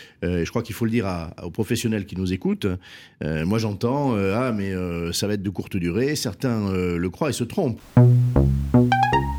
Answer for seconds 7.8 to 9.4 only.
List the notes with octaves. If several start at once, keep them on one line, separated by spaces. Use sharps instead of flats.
B2
C#2
B2
G5
G#5
C#2 A#5